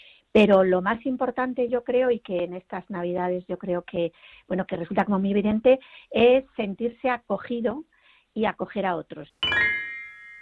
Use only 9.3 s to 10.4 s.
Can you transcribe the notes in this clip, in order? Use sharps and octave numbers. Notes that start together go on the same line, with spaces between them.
G#6 A#6 C7 D7 F#7